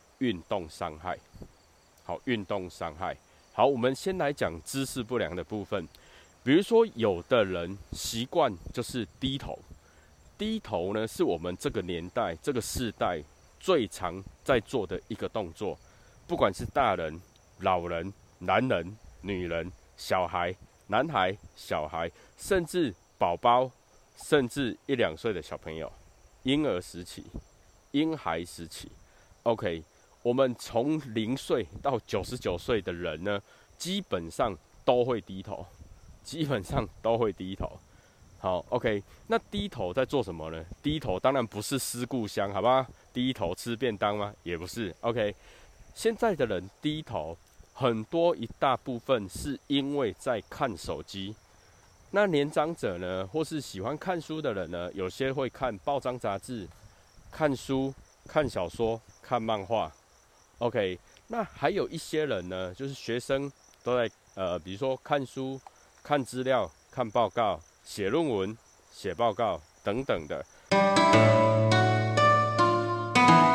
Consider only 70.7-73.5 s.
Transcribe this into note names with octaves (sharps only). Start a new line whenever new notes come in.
G3
E4
A2
F#4
D5
F4
B3
E3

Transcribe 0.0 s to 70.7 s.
运动伤害。好，运动伤害。好，我们先来讲姿势不良的部分。比如说，有的人习惯就是低头，低头呢，是我们这个年代、这个世代最常在做的一个动作。不管是大人、老人、男人、女人、小孩。男孩、小孩，甚至宝宝，甚至一两岁的小朋友，婴儿时期、婴孩时期，OK，我们从零岁到九十九岁的人呢，基本上都会低头，基本上都会低头。好，OK，那低头在做什么呢？低头当然不是思故乡，好吧？低头吃便当吗？也不是。OK，现在的人低头。很多一大部分是因为在看手机，那年长者呢，或是喜欢看书的人呢，有些会看报章杂志、看书、看小说、看漫画。OK，那还有一些人呢，就是学生都在呃，比如说看书、看资料、看报告、写论文、写报告等等的。